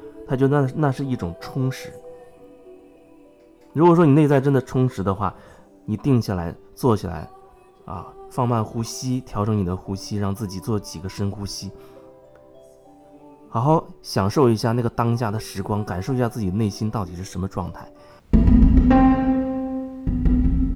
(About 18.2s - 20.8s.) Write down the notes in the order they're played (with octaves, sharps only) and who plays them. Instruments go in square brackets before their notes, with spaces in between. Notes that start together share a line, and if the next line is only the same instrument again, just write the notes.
[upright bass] A3
B3
C4
B3
C4
B3
B3
C4